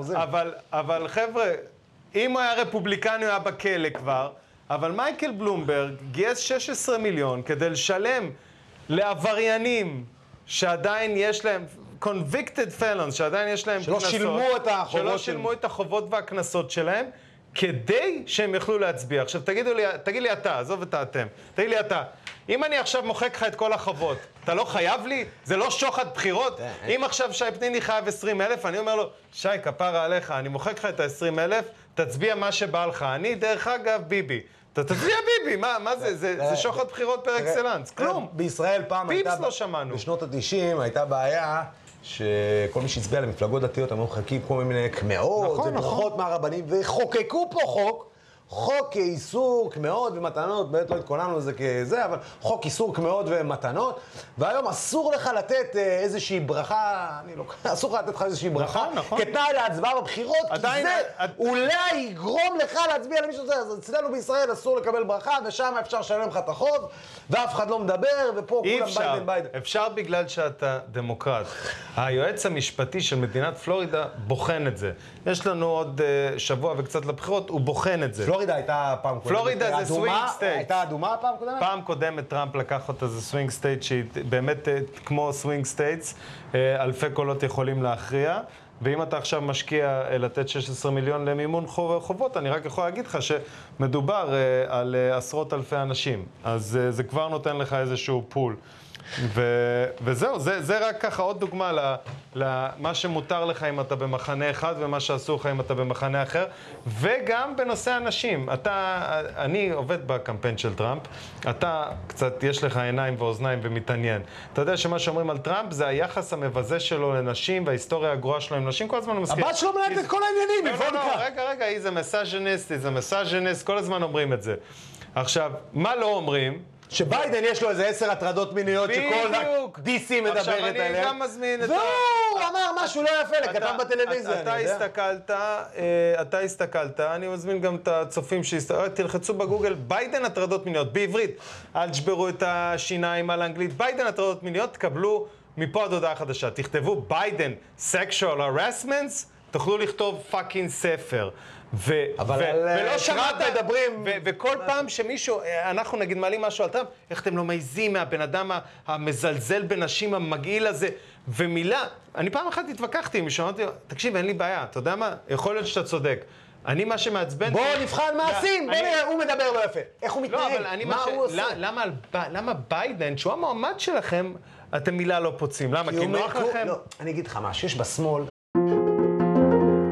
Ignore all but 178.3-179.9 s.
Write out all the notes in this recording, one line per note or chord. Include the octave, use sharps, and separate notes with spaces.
F3 F4
G#4
F3
G#4
F3 G#4
F3 F4
C4
F2
A#4
F3 F4
G#4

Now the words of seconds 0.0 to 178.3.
אבל, אבל חבר'ה, אם הוא היה רפובליקני, הוא היה בכלא כבר, אבל מייקל בלומברג גייס 16 מיליון כדי לשלם לעבריינים שעדיין יש להם, convicted felons, שעדיין יש להם שלא קנסות, שילמו את החובות שלא של- שילמו את החובות והקנסות שלהם, כדי שהם יוכלו להצביע. עכשיו תגידו לי, תגיד לי אתה, עזוב את האתם, תגיד לי אתה, אם אני עכשיו מוחק לך את כל החובות, אתה לא חייב לי? זה לא שוחד בחירות? אם עכשיו שי פניני חייב 20 אלף, אני אומר לו, שי, כפרה עליך, אני מוחק לך את ה-20 אלף, תצביע מה שבא לך. אני, דרך אגב, ביבי. אתה תצביע ביבי, מה, מה זה? זה, זה שוחד בחירות פר אקסלנס, כלום. בישראל פעם פיפס הייתה... לא שמענו. בשנות ה-90 הייתה בעיה שכל מי שהצביע למפלגות דתיות היו מחכים כל מיני קמעות נכון, וברכות מהרבנים, וחוקקו פה חוק. חוק איסור קמעות ומתנות, באמת לא התכוננו לזה כזה, אבל חוק איסור קמעות ומתנות, והיום אסור לך לתת אה, איזושהי ברכה, אני לא, אסור לך לתת לך איזושהי ברכה, נכון, נכון. כתנאי להצבעה בבחירות, עדיין, כי זה עד- אולי יגרום לך להצביע למישהו אחר, אז אצלנו בישראל אסור לקבל ברכה, ושם אפשר לשלם לך את החוב, ואף אחד לא מדבר, ופה כולם אפשר, ביידן ביידן. אפשר בגלל שאתה דמוקרט. היועץ המשפטי של מדינת פלורידה בוחן את זה. יש לנו עוד אה, שבוע וקצת לבחירות, הוא בוחן את זה. פלורידה הייתה פעם קודמת. פלורידה זה swing state. הייתה אדומה פעם קודמת? פעם קודמת טראמפ לקח אותה, זה swing state שהיא באמת אה, כמו swing states, אה, אלפי קולות יכולים להכריע. ואם אתה עכשיו משקיע אה, לתת 16 מיליון למימון חוב- חובות, אני רק יכול להגיד לך שמדובר על עשרות אלפי אנשים. אז זה כבר נותן לך איזשהו pool. ו- וזהו, זה, זה רק ככה עוד דוגמה למה שמותר לך אם אתה במחנה אחד ומה שאסור לך אם אתה במחנה אחר, וגם בנושא הנשים. אתה, אני עובד בקמפיין של טראמפ, אתה קצת, יש לך עיניים ואוזניים ומתעניין. אתה יודע שמה שאומרים על טראמפ זה היחס המבזה שלו לנשים וההיסטוריה הגרועה שלו עם נשים, כל הזמן הוא מזכיר. הבת שלו מנהלת את כל העניינים, לא, היא לא, לא, איוונקה. רגע, רגע, he is a misogynist, he is a misogynist, כל הזמן אומרים את זה. עכשיו, מה לא אומרים? שביידן יש לו איזה עשר הטרדות מיניות שכל בדיוק. DC מדברת עכשיו, עליהן. אני גם מזמין את ה... והוא אמר משהו לא יפה לכתב בטלוויזיה, אתה. הסתכלת, אה, אתה הסתכלת, אני מזמין גם את הצופים שהסתכלו, תלחצו בגוגל, ביידן הטרדות מיניות, בעברית. אל תשברו את השיניים על האנגלית, ביידן הטרדות מיניות, תקבלו מפה עד הודעה חדשה. תכתבו ביידן sexual harassments, תוכלו לכתוב fucking ספר. ו- אבל ו- על, אה, ולא שמעת, מדברים- ו- וכל פעם שמישהו, אה, אנחנו נגיד מעלים משהו על טראמפ, איך אתם לא מעיזים מהבן אדם המזלזל בנשים המגעיל הזה, ומילה, אני פעם אחת התווכחתי עם מישהו, אמרתי לו, תקשיב, אין לי בעיה, אתה יודע מה? יכול להיות שאתה צודק. אני, מה שמעצבן... בואו נבחן מעשים, לא, בוא אני- נראה, הוא מדבר לא יפה. איך הוא לא, מתנהג? מה הוא עושה? למה, ביידן, שהוא המועמד שלכם, אתם מילה לא פוצעים? למה? כי נוח לכם? לא, אני אגיד לך מה, שיש בשמאל,